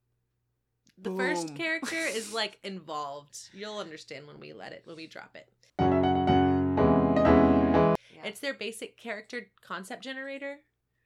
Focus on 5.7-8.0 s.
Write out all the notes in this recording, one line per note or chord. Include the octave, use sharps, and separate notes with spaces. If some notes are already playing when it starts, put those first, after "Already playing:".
F#2 C#3 F#3 C#4 F#5
E5
F#5
F#5
F#2 C#3 F#3 C#4 F#5
E2 C3 E3 G#3 C#4
D#5
E2 C3 E3 G#3 C#4 E5
E3 G#3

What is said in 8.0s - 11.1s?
Yeah. It's their basic character concept generator.